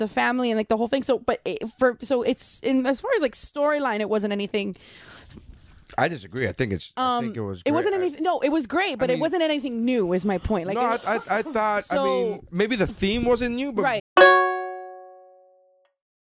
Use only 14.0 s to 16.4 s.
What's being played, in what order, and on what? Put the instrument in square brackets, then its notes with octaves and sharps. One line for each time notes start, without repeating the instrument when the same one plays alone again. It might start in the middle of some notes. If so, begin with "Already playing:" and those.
[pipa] F#4 C#5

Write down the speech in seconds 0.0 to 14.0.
of family and like the whole thing. So but it, for so it's in as far as like storyline it wasn't anything I disagree. I think it's. I um, think it was. It wasn't great. Anything. No, it was great, but I it wasn't anything new. Is my point? Like, no, I, I, I thought. I mean, maybe the theme wasn't new, but right.